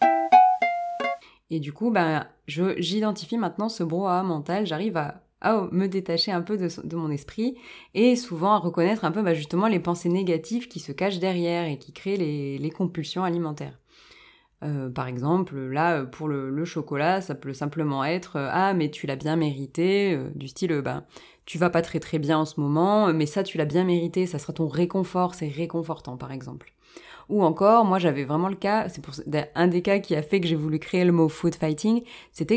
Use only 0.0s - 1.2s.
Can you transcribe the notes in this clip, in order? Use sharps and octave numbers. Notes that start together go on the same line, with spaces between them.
E4 E5 G5
F#5 G#5
F5
C#5 F5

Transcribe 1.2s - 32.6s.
Et du coup, ben, j'identifie maintenant ce brouhaha mental, j'arrive à à me détacher un peu de, mon esprit et souvent à reconnaître un peu bah, justement les pensées négatives qui se cachent derrière et qui créent les, compulsions alimentaires. Euh, par exemple, là, pour le, chocolat, ça peut simplement être euh, ah mais tu l'as bien mérité, euh, du style bah tu vas pas très très bien en ce moment, mais ça tu l'as bien mérité, ça sera ton réconfort, c'est réconfortant par exemple. Ou encore, moi j'avais vraiment le cas, c'est pour un des cas qui a fait que j'ai voulu créer le mot food fighting, c'était